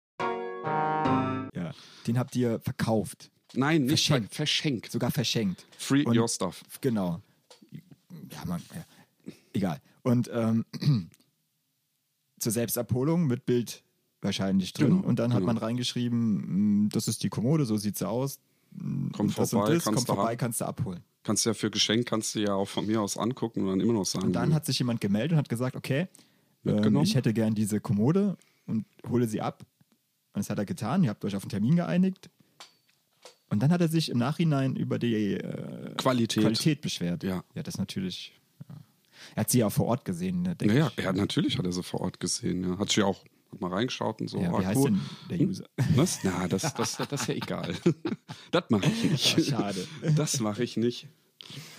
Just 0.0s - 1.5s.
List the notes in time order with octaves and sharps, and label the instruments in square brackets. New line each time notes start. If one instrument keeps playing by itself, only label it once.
[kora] F#3 [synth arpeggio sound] A#3 A#4 [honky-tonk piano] C#5
[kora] G#2 D3 F#3 [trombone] D#3
[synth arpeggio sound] G#1 C4 A#5 [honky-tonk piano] C3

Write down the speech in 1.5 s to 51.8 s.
Ja. Den habt ihr verkauft. Nein, nicht Verschenkt. verschenkt. Sogar verschenkt. Free Und- your stuff. Genau. Ja, man, ja. egal. Und ähm, zur Selbstabholung mit Bild wahrscheinlich drin. Genau, und dann hat genau. man reingeschrieben, mh, das ist die Kommode, so sieht sie aus. Kommt das vorbei, das, kannst kommt du vorbei, kannst du abholen. Kannst du ja für Geschenk, kannst du ja auch von mir aus angucken und dann immer noch sagen. Und dann hat sich jemand gemeldet und hat gesagt, okay, ähm, ich hätte gern diese Kommode und hole sie ab. Und das hat er getan. Ihr habt euch auf einen Termin geeinigt. Und dann hat er sich im Nachhinein über die äh, Qualität. Qualität beschwert. Ja. Ja, das natürlich. Ja. Er hat sie ja vor Ort gesehen, ne, denke Naja, ich. ja, natürlich hat er sie vor Ort gesehen. Ja. Hat ja auch mal reingeschaut und so. Ja, ah, wie heißt cool. denn der User? Was? Na, das, das, das ist ja egal. das mache ich nicht. Ach, schade. Das mache ich nicht.